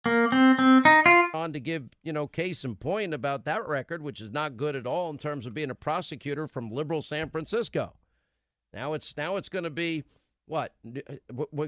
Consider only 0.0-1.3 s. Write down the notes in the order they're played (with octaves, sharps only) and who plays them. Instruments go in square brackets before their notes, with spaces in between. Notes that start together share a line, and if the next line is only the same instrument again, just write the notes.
[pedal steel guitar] A#3
C4
C4
D#4
F4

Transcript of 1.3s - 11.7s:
on to give you know case in point about that record, which is not good at all in terms of being a prosecutor from liberal San Francisco. Now it's now it's going to be what we're